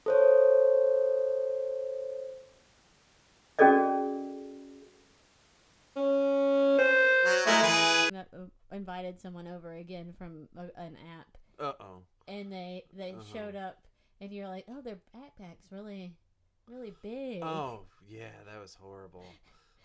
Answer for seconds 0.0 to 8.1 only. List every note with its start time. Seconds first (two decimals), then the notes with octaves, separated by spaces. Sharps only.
0.06 A4 C5 C#5
3.59 C#4 F#4 G#4 A4 D5 D#5
5.96 C#4
6.79 C5
7.25 F#3
7.46 G#3 A3 E4 A#4
7.62 E3 G#4 B4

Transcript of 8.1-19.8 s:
met, uh, invited someone over again from a, an app, Uh-oh. and they they Uh-huh. showed up, and you're like, "Oh, their backpack's really, really big." Oh, yeah, that was horrible.